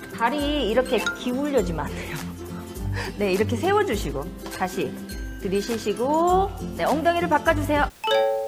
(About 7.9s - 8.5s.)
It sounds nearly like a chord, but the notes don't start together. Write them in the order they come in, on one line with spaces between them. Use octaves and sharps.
A5 A4 C#5 G5